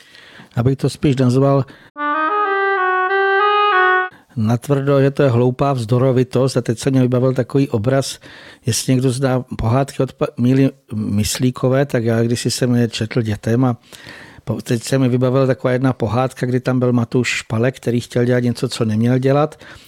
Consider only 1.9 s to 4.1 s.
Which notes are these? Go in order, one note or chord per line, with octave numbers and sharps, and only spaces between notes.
D4
D#4
G#4
G4
F#4
G4
G#4
F#4